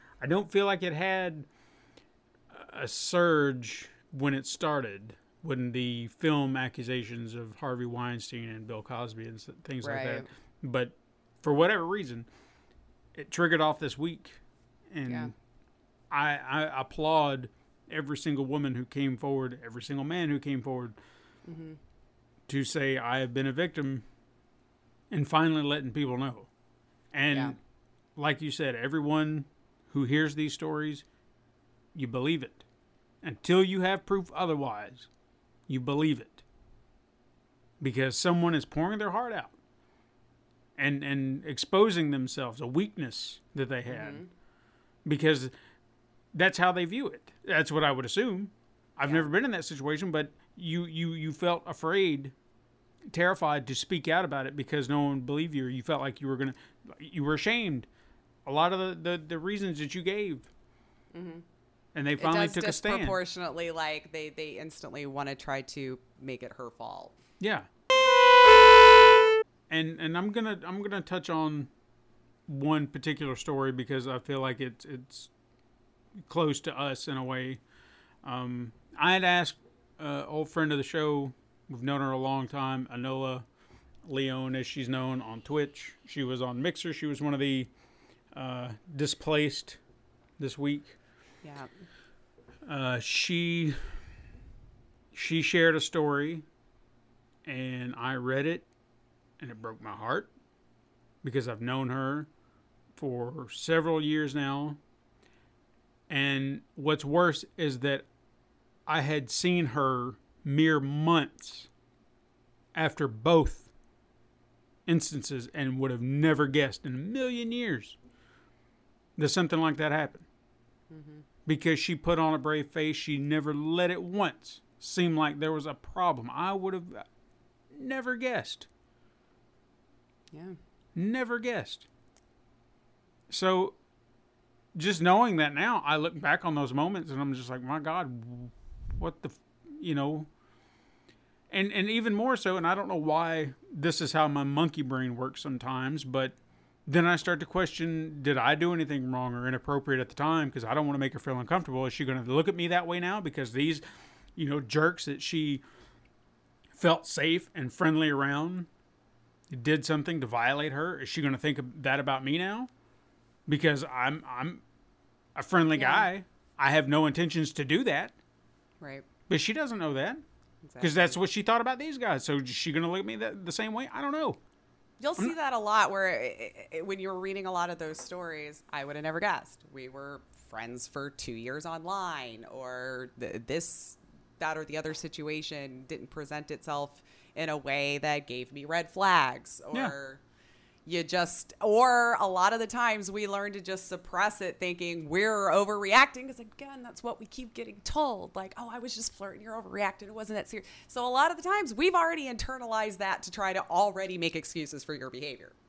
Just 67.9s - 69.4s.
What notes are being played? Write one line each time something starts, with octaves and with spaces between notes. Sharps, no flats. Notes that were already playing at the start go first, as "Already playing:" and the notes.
Already playing: C5
B4
A4